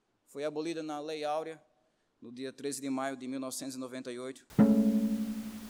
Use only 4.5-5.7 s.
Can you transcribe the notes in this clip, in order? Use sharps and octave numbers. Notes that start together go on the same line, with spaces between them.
G#3 A3 C#4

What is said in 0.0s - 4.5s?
foi abolida na Lei Áurea, no dia 13 de maio de 1998.